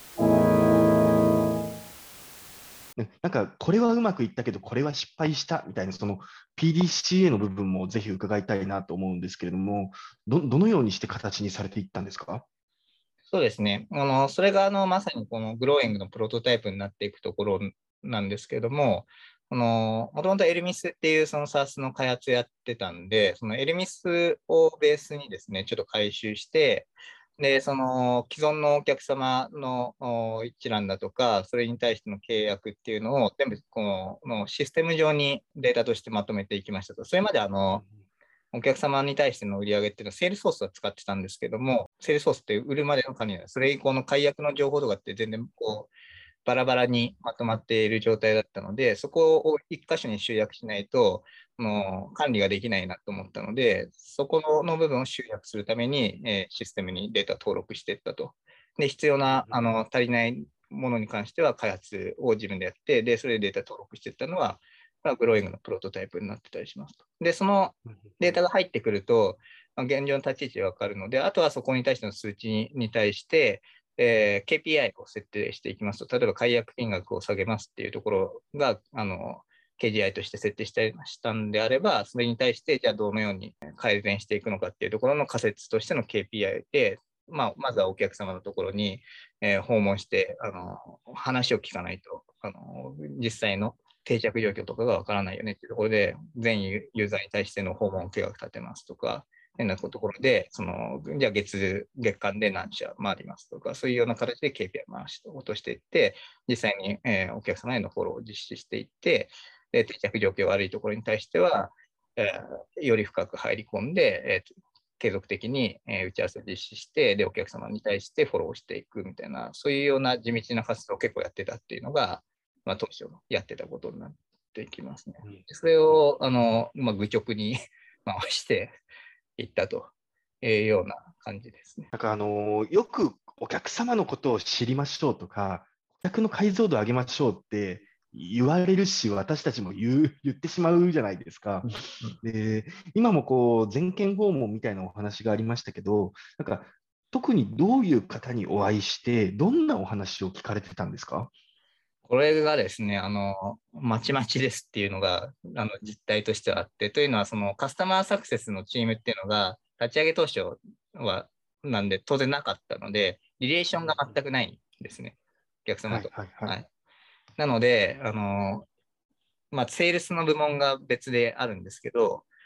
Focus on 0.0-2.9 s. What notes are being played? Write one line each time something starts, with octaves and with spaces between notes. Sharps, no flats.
E2 A2 D#3 E4 D#5 G#5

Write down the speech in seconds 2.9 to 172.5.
なんかこれはうまくいったけどこれは失敗したみたいなその PDCA の部分もぜひ伺いたいなと思うんですけれども どどのようにして形にされていったんですか？そうですね。あの、それがあの、まさにこのグローイングのプロトタイプになっていくところなんですけれども、この、もともとエルミスっていうその SARS の開発やってたんで、そのエルミスをベースにですね、ちょっと回収して、で、その既存のお客様の一覧だとか、それに対しての契約っていうのを全部このシステム上にデータとしてまとめていきましたと。それまであの、お客様に対しての売り上げっていうのは、セールスフォースは使ってたんですけども、セールスフォースって売るまでの管理それ以降の解約の情報とかって全然こう、バラバラにまとまっている状態だったので、そこを一箇所に集約しないと、の管理ができないなと思ったので、そこの部分を集約するために、えー、システムにデータ登録していったと。で、必要な、あの、足りないものに関しては開発を自分でやって、で、それでデータ登録していったのは、まあ、グローイングのプロトタイプになってたりしますと。で、そのデータが入ってくると、まあ、現状の立ち位置がわかるので、あとはそこに対しての数値に対して、えー、KPI を設定していきますと、例えば解約金額を下げますっていうところが、あの、KGI として設定したりしたんであれば、それに対して、じゃあどのように改善していくのかっていうところの仮説としての KPI で、まあ、まずはお客様のところに、えー、訪問して、あの、話を聞かないと、あの、実際の定着状況とかがわからないよねっていうところで、全ユーザーに対しての訪問計画立てますとか、変なところで、その、じゃあ月、月間で何社回りますとか、そういうような形で KPI 回し落としていって、実際に、えー、お客様へのフォローを実施していって、で定着状況悪いところに対しては、えー、より深く入り込んで、えー、継続的に、え打ち合わせを実施して、で、お客様に対してフォローしていくみたいな、そういうような地道な活動を結構やってたっていうのが、まあ、当初やってたことになっていきますね。それを、あの、まあ、愚直に回して、いったというような感じですね。なんかあのよくお客様のことを知りましょうとか、顧客の解像度を上げましょうって言われるし、私たちも言う 言ってしまうじゃないですか。で今もこう全県訪問みたいなお話がありましたけど、なんか特にどういう方にお会いして、どんなお話を聞かれてたんですか？これがですね、あの、まちまちですっていうのが、あの、実態としてはあって、というのは、そのカスタマーサクセスのチームっていうのが、立ち上げ当初は、なんで当然なかったので、リレーションが全くないんですね。お客様と。はい、はいはい、なので、あの、まあ、セールスの部門が別であるんですけど、